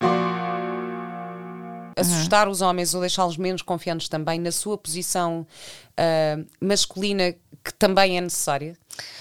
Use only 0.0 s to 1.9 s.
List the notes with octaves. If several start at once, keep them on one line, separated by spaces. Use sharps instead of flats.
A#2 F3 F#4 D5 C6 D6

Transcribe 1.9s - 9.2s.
assustar os homens ou deixá-los menos confiantes também na sua posição ah, masculina que também é necessária?